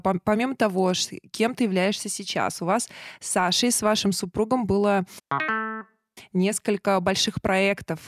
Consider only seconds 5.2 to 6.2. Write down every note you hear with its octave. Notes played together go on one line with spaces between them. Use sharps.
C#3
D#4
A3